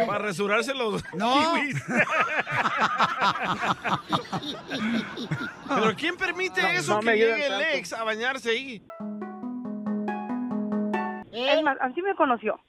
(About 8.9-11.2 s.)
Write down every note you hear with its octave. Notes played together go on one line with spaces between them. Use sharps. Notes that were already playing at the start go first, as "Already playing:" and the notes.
Already playing: E5
G#3
F#4
B3
G#3
G#3
F#4 G#5
B3
G#3
G#3
F#4 A5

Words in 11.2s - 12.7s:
Es más, así me conoció.